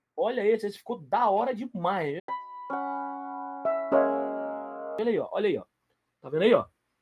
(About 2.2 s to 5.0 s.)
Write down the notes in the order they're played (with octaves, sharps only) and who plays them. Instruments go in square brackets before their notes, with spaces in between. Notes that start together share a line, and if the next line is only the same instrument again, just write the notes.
[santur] B5
C#4 F#5
[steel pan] E5
[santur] G#3 A#3 E5 [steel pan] C#4 C#5 F5